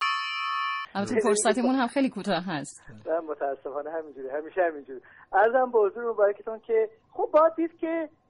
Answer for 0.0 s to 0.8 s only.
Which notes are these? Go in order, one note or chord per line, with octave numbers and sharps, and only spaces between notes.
C#6 D#6 E6 A6 D7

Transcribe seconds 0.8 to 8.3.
البته فرصتمون هم خیلی کوتاه هست. من متاسفانه همینجوری همیشه همینجوری. ارزم به حضور مبارکتون که خب باید دید که